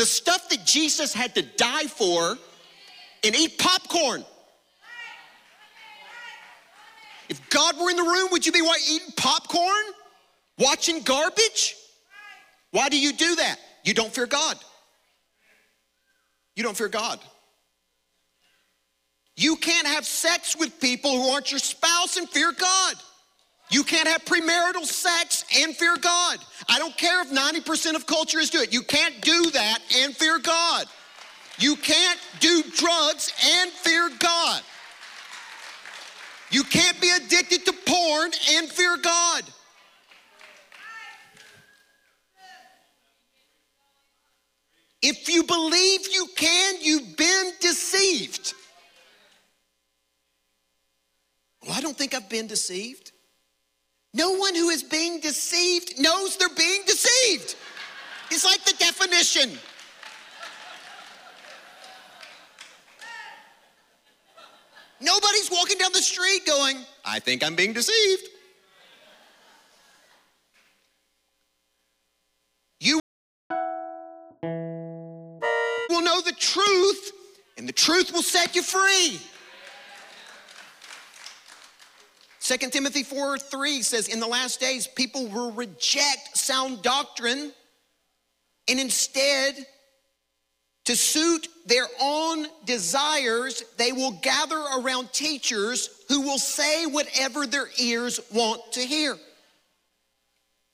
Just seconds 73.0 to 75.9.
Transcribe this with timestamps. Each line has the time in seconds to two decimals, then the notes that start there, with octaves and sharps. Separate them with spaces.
73.50 E4 F#5
74.43 E3
75.42 A#4 D5 D#5 F5 A#5 B5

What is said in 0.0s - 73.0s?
stuff that Jesus had to die for, and eat popcorn? If God were in the room, would you be eating popcorn? Watching garbage? Why do you do that? You don't fear God. You don't fear God. You can't have sex with people who aren't your spouse and fear God. You can't have premarital sex and fear God. I don't care if 90% of culture is doing it. You can't do that and fear God. You can't do drugs and fear God. You can't be addicted to porn and fear God. If you believe you can, you've been deceived. Well, I don't think I've been deceived. No one who is being deceived knows they're being deceived. It's like the definition. Nobody's walking down the street going, I think I'm being deceived. You